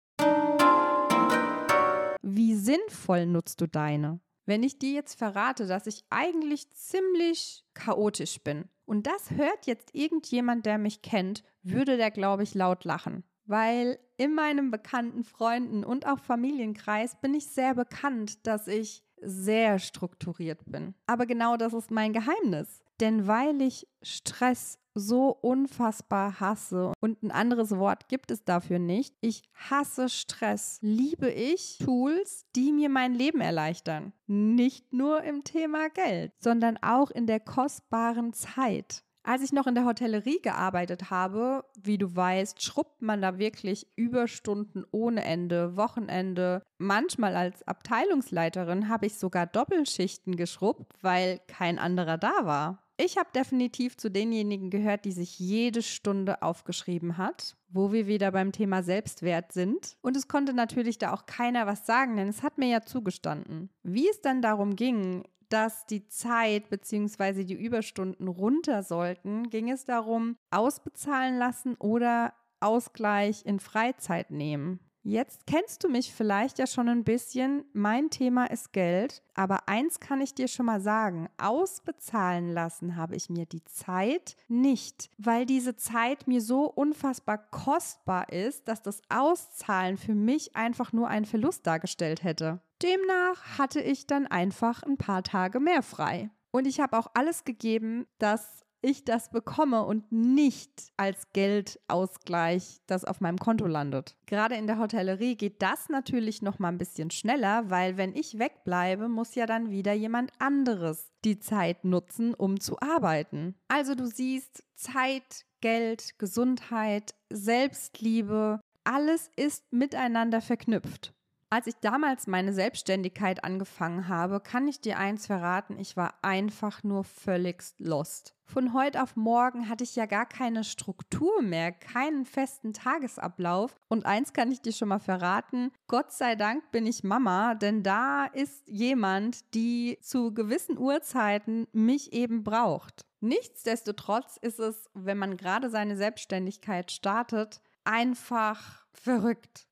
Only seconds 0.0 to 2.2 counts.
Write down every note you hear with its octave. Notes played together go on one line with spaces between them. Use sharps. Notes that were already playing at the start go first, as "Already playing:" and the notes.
D4 D#4
C4 D4 F4 G#4
A#3 C4 E4
B4 D#5 G5
F#4 G4 A#4 C#5 D5 E5